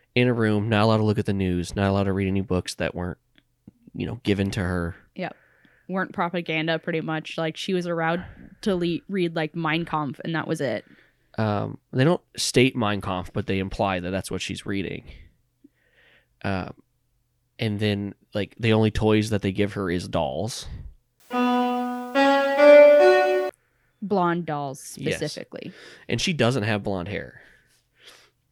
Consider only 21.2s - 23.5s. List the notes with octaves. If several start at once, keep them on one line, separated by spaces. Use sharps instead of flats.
B3
C#4
D4
F#4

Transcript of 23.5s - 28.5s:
Blonde dolls Yes. specifically. and she doesn't have blonde hair.